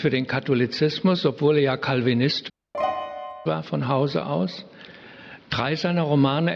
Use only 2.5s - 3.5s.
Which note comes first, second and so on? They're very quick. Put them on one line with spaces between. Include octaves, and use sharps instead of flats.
D5 C6 D#5 F#5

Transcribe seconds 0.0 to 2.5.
für den Katholizismus, obwohl er ja Calvinist